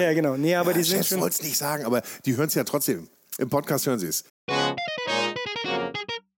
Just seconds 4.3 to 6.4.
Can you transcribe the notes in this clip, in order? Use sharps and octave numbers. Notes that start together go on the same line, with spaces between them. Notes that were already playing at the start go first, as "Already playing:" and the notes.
C#3 F3 G#3 B3 F#4 B4
F5
D#5
B4
A#2 G#3 D#4 C#5
B4
G#4
A#4
F2 C#3 F#3 A#3 F#4
G#4
A#4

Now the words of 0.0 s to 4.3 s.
Ja, genau. Nee, aber ja, die sind schon. wollten es nicht sagen, aber die hören es ja trotzdem. Im Podcast hören sie es.